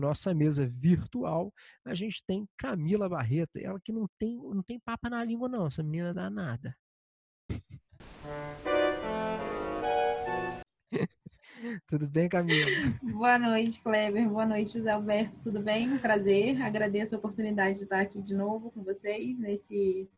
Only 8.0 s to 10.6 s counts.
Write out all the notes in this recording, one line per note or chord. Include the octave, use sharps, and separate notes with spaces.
D3
D#4 F4 F#4 B4 C5 D5
F2 A3
G#1 C#3
A#4 D5 F#5 G#5
B2 F3 F#4 A5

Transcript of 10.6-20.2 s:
Tudo bem, Camila? Boa noite, Kleber. Boa noite, José Alberto. Tudo bem? Prazer. Agradeço a oportunidade de estar aqui de novo com vocês nesse,